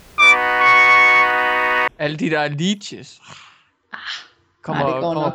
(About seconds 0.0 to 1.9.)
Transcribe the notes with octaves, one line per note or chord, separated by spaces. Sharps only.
B3 D#4 F#4 D6
C#6